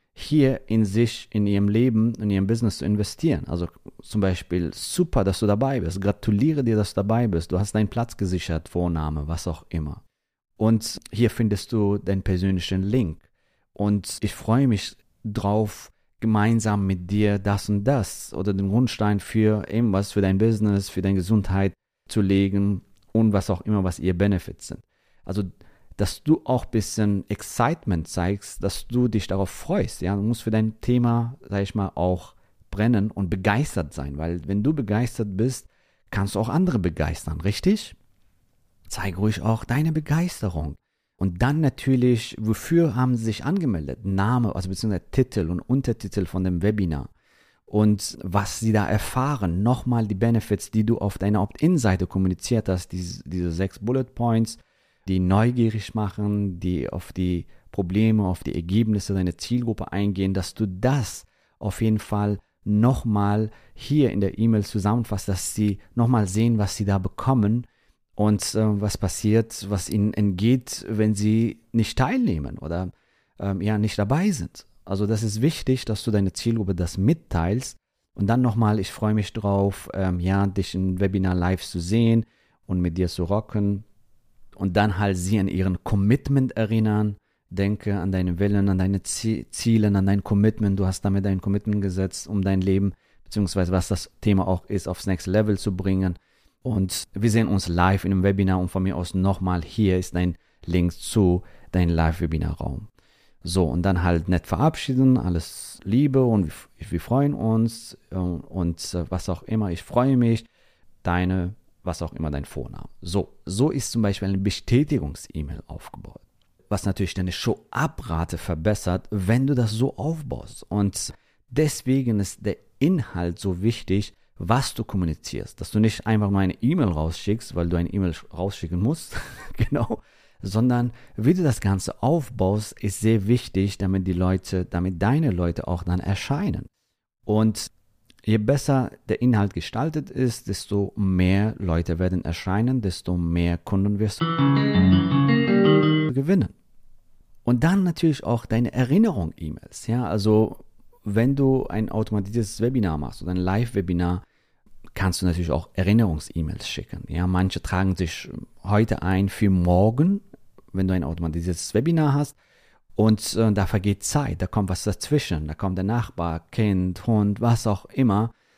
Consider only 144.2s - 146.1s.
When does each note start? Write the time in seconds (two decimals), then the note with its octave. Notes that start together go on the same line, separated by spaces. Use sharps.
144.21 E3
144.39 C#3
144.57 G#3
144.75 F#2
144.92 E3
145.11 C#3
145.28 A#3
145.48 G3
145.65 D#3
145.83 D#3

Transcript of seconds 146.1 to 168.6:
du gewinnen. Und dann natürlich auch deine Erinnerung-E-Mails. Ja, also wenn du ein automatisiertes Webinar machst oder ein Live-Webinar, kannst du natürlich auch Erinnerungs-E-Mails schicken. Ja, manche tragen sich heute ein für morgen, wenn du ein automatisiertes Webinar hast. Und äh, da vergeht Zeit, da kommt was dazwischen, da kommt der Nachbar, Kind, Hund, was auch immer.